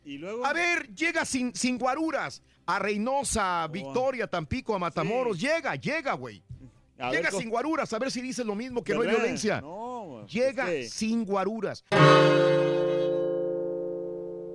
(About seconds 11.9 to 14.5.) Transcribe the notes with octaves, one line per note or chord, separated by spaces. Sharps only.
G3
D3 F3